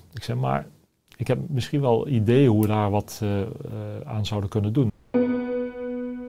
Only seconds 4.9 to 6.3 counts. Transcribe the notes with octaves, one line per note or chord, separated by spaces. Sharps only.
B3